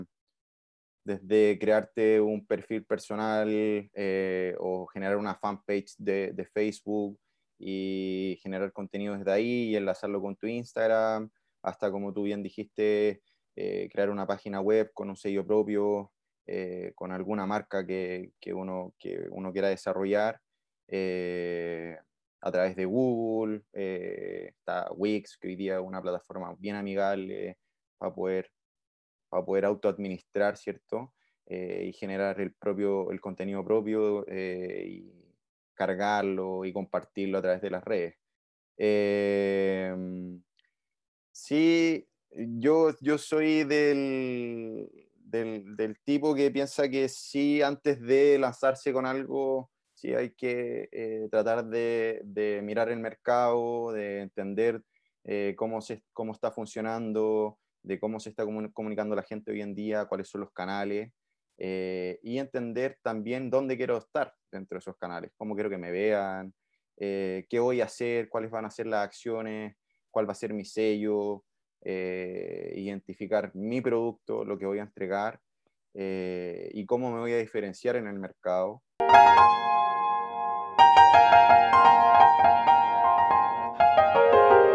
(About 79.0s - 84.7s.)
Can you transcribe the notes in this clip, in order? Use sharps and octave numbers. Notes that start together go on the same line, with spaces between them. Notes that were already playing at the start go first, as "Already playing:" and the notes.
Already playing: G4 A#4 F5 G#5
A#5
F5 G#5
A#5
G#5 C6
G5 A#5
G5 A#5
F5 G#5
F5 G#5
F5 G#5
C6
G5 A#5
G#5
G5 A#5
G5
F5 G#5
G5 A#5
C6
A#5
G#5 C6
F5 G#5
D#5 G5
A#4 C#5
G#4 C5
G4 A#4